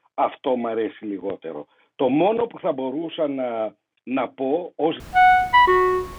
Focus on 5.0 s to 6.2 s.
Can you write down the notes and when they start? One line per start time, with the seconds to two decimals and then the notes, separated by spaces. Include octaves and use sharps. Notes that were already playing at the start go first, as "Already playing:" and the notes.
5.15 F#5
5.54 B5
5.67 F#4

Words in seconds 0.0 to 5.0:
αυτό μου αρέσει λιγότερο. Το μόνο που θα μπορούσα να, να πω ως